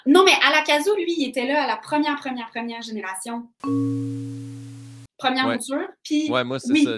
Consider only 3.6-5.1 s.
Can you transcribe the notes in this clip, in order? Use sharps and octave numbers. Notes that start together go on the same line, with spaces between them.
A#2 C#4